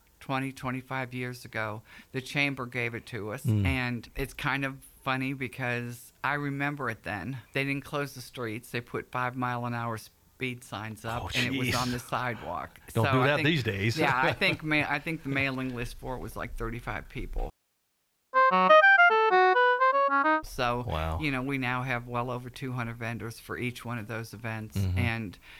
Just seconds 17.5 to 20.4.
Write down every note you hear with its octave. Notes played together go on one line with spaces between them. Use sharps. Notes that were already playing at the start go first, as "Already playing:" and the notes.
C5
F#3
D#5
G5
F5
A4
F#4
B4
C5
C#5
C#4
D#4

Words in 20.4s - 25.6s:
So Wow. you know, we now have well over 200 vendors for each one of those events, Mm-hmm. and